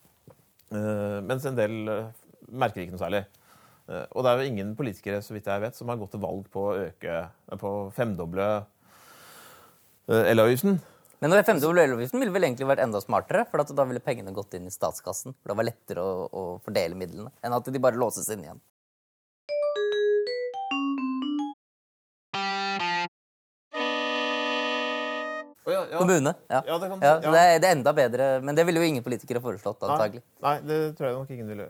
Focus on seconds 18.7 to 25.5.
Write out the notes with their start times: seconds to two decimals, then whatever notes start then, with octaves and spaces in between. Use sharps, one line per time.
19.49 D5
19.63 D6
19.76 G#4
19.92 G#4
20.27 B4
20.54 G5
20.71 C#4
20.98 C4
21.22 D4
21.39 G#5
22.35 G3
22.80 F3
23.74 B3 D4 D#5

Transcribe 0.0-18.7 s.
Uh, mens en del uh, merker ikke noe særlig. og det er jo ingen politikere så vidt jeg vet, som har gått til valg på å øke, på femdoble elavgiften. Men når femdoble elavgiften ville vel egentlig vært enda smartere, for da ville pengene gått inn i statskassen. For det var lettere å, å, fordele midlene enn at de bare låses inn igjen.